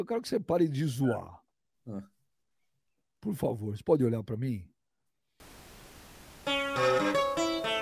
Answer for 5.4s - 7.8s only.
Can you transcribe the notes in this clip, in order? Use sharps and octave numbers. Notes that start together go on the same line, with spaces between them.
C#4
B2
G2
C#5
E4
A3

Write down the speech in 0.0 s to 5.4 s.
Eu quero que você pare de zoar. Ah. Por favor, você pode olhar para mim?